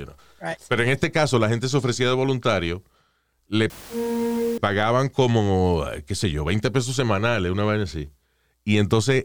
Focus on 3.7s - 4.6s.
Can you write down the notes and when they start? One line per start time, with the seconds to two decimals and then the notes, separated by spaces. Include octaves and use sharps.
3.92 A#3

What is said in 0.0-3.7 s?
know. Right. Pero en este caso, la gente se ofrecía de voluntario, le